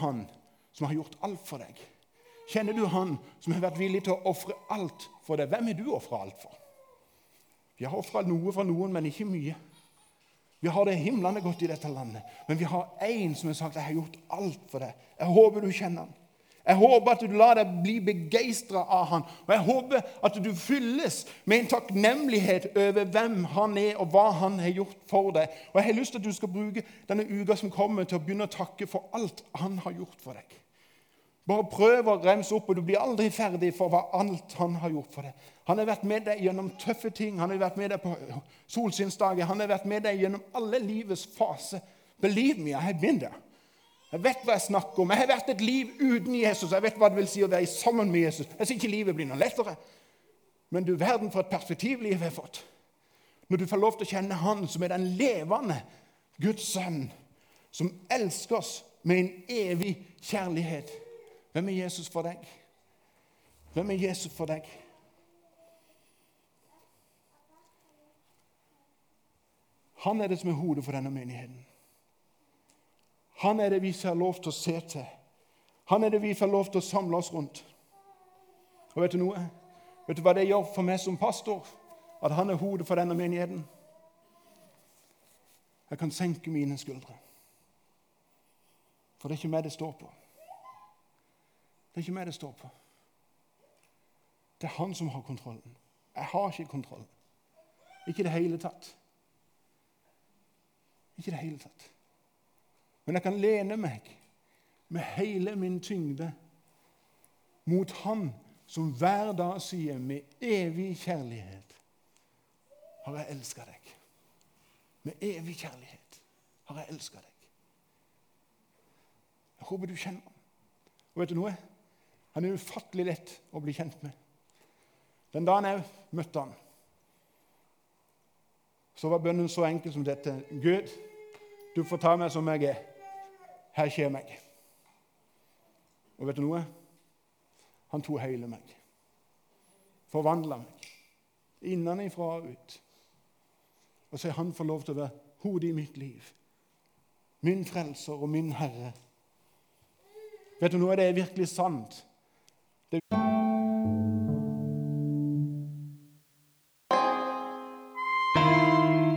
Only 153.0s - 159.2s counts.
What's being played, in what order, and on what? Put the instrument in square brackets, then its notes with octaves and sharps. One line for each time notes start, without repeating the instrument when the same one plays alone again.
[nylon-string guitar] A3 G5
[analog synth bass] G#2
D3
[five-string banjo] C4 G#4
[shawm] C6
[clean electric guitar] D#3 E4 F4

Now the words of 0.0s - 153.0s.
han som har gjort alt for deg? Kjenner du han som har vært villig til å ofre alt for deg? Hvem har du ofra alt for? Vi har ofra noe for noen, men ikke mye. Vi har det himlende godt i dette landet, men vi har én som har sagt 'Jeg har gjort alt for deg'. Jeg håper du kjenner han. Jeg håper at du lar deg bli begeistra av han. Og jeg håper at du fylles med en takknemlighet over hvem han er, og hva han har gjort for deg. Og jeg har lyst til at du skal bruke denne uka som kommer, til å begynne å takke for alt han har gjort for deg. Bare prøv å remse opp, og du blir aldri ferdig for hva alt han har gjort for deg. Han har vært med deg gjennom tøffe ting, han har vært med deg på solskinnsdager, han har vært med deg gjennom alle livets faser. Believe me, I have been there. Jeg vet hva jeg snakker om. Jeg har vært et liv uten Jesus. Jeg vet hva det vil si å være sammen med Jesus. Jeg sier ikke livet blir noe lettere, men du verden for et perspektiv livet har fått. Når du får lov til å kjenne Han som er den levende Guds sønn, som elsker oss med en evig kjærlighet. Hvem er Jesus for deg? Hvem er Jesus for deg? Han er det som er hodet for denne menigheten. Han er det vi får lov til å se til. Han er det vi får lov til å samle oss rundt. Og vet du noe? Vet du hva det gjør for meg som pastor? at han er hodet for denne menigheten. Jeg kan senke mine skuldre. For det er ikke meg det står på. Det er ikke meg det står på. Det er han som har kontrollen. Jeg har ikke kontrollen. Ikke i det hele tatt. Ikke i det hele tatt. Men jeg kan lene meg med hele min tyngde mot Han som hver dag sier med evig kjærlighet har jeg elska deg. Med evig kjærlighet har jeg elska deg. Jeg håper du kjenner ham. Og vet du noe? Han er ufattelig lett å bli kjent med. Den dagen jeg møtte han, så var bønnen så enkel som dette. Gud, du får ta meg som jeg er. Her kommer jeg. Og vet du noe? Han tok hele meg. Forvandla meg. Innenfra og ut. Og så er han får lov til å være hodet i mitt liv. Min frelser og min herre. Vet du noe? Det er virkelig sant, det